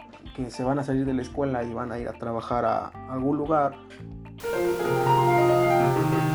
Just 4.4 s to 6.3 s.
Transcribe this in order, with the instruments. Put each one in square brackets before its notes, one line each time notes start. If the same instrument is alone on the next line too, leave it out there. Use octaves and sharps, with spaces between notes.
[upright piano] A#4
F3 C5
A#4
F3
G#4
C3 A#4
G5
C3
A#5
F3 C6
F5
F3 D#5
F3 D#5
F5
F3
G5
C3
D#3
D#3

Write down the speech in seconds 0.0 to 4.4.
que se van a salir de la escuela y van a ir a trabajar a algún lugar.